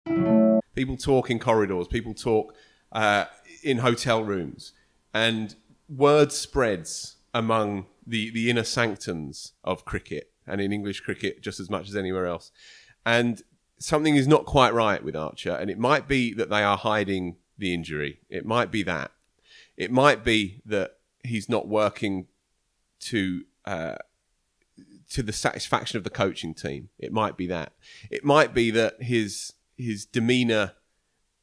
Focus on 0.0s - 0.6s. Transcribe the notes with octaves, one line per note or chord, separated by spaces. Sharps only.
E4
F#3
A3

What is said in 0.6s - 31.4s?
People talk in corridors. People talk uh, in hotel rooms. And word spreads among the, the inner sanctums of cricket. and in English cricket just as much as anywhere else. And something is not quite right with Archer, and it might be that they are hiding the injury. It might be that. It might be that he's not working to uh, to the satisfaction of the coaching team. It might be that. It might be that his his demeanour